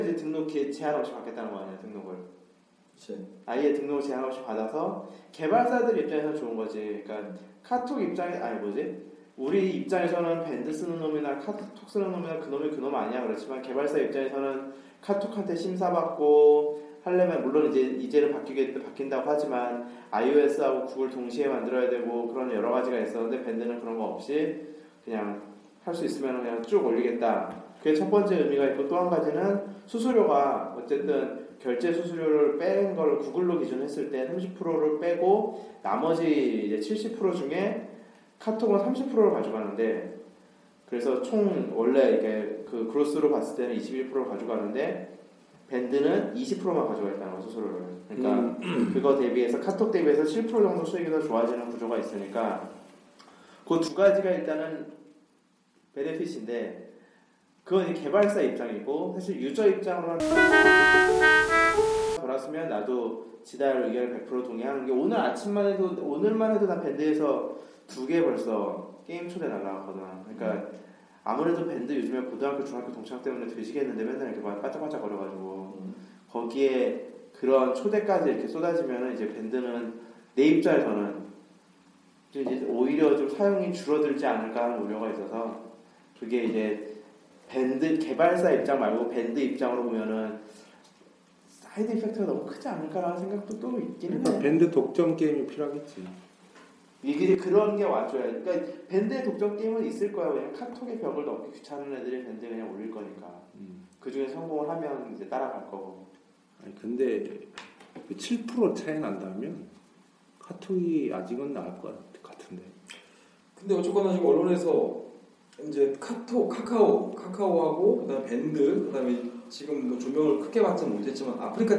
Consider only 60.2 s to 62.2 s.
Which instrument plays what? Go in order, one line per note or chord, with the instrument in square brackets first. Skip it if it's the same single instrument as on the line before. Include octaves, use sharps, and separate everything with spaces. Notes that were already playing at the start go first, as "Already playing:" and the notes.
Already playing: [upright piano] D#4
E4
[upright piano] F#4 [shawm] B4
[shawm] D#4 [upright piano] G#4
[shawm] D#4 [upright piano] F#4
[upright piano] F#4
F#4
A4
[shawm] D#4
E4
[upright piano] G#4
A4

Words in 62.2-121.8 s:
돌았으면 나도 지달 의견을 100% 동의하는 게 오늘 아침만 해도 오늘만 해도 나 밴드에서 두개 벌써 게임 초대 날라갔거든. 그러니까 아무래도 밴드 요즘에 고등학교 중학교 동창 때문에 되지겠는데 맨날 이렇게 막 바짝바짝 거려가지고 거기에 그런 초대까지 이렇게 쏟아지면 이제 밴드는 내 입장에서는 좀 이제 오히려 좀 사용이 줄어들지 않을까 하는 우려가 있어서 그게 이제 밴드 개발사 입장 말고 밴드 입장으로 보면은 side effect가 너무 크지 않을까라는 생각도 또 있기는 그러니까 해. 밴드 독점 게임이 필요하겠지. 이게 그런 게 와줘야. 그러니까 밴드의 독점 게임은 있을 거야. 왜냐면 카톡의 벽을 넘기 귀찮은 애들이 밴드 그냥 올릴 거니까. 음. 그 중에 성공을 하면 이제 따라갈 거고. 아니 근데 그7% 차이 난다면 카톡이 아직은 나을 것 같은데. 근데 어쨌거나 지금 언론에서 이제 카톡, 카카오, 카카오하고 그다음 밴드, 그다음에 지금 뭐 조명을 크게 받지는 못했지만 아프리카